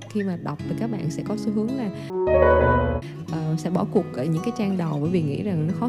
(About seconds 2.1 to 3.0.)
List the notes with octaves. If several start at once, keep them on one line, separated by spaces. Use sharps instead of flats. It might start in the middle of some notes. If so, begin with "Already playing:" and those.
Already playing: F#3
D#2 D#5
C#5
B4
C#5
B1 B4